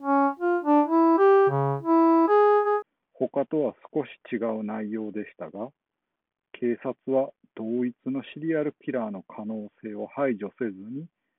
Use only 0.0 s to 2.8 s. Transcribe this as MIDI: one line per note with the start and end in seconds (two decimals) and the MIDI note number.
0.02 0.28 61
0.39 0.57 65
0.64 0.81 62
0.86 1.13 64
1.18 1.46 67
1.50 1.75 49
1.82 2.26 64
2.28 2.60 68
2.65 2.76 68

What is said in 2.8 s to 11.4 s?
他とは少し違う内容でしたが、警察は同一のシリアルキラーの可能性を排除せずに